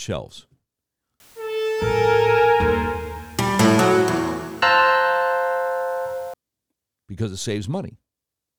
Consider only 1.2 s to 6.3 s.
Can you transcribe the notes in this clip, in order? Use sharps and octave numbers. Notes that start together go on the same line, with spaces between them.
A4
A1 A#4 G#5
D#2 D#4 A4 C5
G3
A2
F#3
E2
C5 F5 A5 A#5 E6 F#6